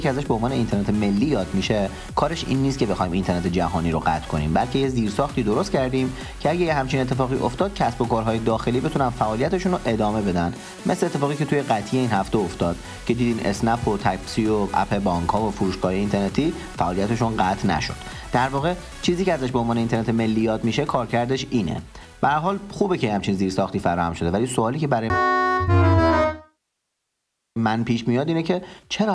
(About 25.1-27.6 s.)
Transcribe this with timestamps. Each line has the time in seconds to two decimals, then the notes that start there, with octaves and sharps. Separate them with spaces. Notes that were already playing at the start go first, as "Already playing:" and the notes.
Already playing: F2 F#4
25.68 F#2 F4
25.82 E4
25.96 E2 E4
26.11 D#4